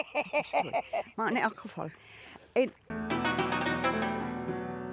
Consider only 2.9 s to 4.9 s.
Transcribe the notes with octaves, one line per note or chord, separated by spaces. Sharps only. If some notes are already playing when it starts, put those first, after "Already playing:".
Already playing: E2 A3
B2 E4 G4
D#4 F#4
F#3 E4 G4
D#4 F#4
G4
E2 D#4 F#4
C4 E4
A3
G3
B2
F#3